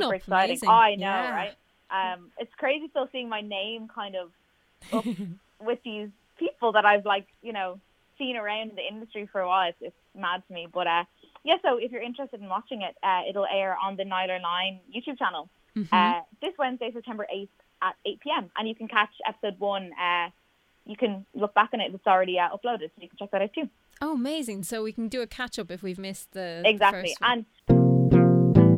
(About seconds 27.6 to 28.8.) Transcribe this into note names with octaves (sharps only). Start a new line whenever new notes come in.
C3 F3 A#3
C3 F3 A#3
A2 E3 G3 B3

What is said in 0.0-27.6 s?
Super exciting. Amazing. Oh, I know, Yeah. right? Um, it's crazy still seeing my name kind of up with these people that I've like, you know, seen around in the industry for a while. It's, it's mad to me. But uh, yeah, so if you're interested in watching it, uh, it'll air on the Nialler9 YouTube channel Mm-hmm. uh, this Wednesday, September 8th at 8 p.m. And you can catch episode one. Uh, you can look back on it. It's already uh, uploaded, so you can check that out too. Oh, amazing! So we can do a catch up if we've missed the the Exactly. first. And